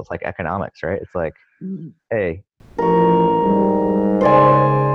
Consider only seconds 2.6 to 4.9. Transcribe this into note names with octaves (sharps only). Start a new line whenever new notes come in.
A1 F3 A#4 C#6
G#2 G3
C#3 C5 D5 G#5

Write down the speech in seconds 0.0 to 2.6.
It's like economics, right? It's like, mm. hey,